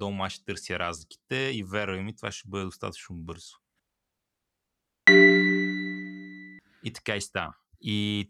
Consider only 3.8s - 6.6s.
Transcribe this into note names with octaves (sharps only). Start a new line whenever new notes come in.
F#3 D4 G4 B6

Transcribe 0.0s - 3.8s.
дом, аз ще търся разликите и вервай ми, това ще бъде достатъчно бързо.